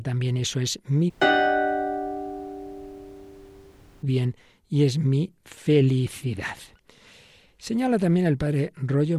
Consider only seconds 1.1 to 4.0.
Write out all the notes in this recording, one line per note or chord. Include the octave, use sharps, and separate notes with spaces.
D4 G4 D#5 F#5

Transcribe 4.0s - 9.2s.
bien y es mi felicidad. Señala también el padre Rollo